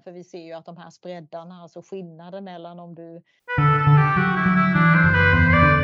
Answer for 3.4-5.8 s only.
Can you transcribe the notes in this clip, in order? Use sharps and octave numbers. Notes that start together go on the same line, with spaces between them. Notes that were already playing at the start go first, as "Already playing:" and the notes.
B4
D3 A4
A4
D3
G4
F#3 F#4
E4
F#3
E4
E3 D4
C5
F#1
B4
E2 C5
C5
D5
D3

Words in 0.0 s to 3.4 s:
För vi ser ju att de här spreadarna, alltså skillnaden mellan om du